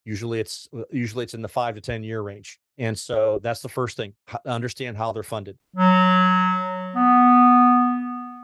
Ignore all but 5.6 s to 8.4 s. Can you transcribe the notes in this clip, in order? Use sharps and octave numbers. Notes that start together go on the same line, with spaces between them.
F#3
B3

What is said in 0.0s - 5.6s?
Usually, it's usually it's in the five to ten year range. And so that's the first thing. Understand how they're funded.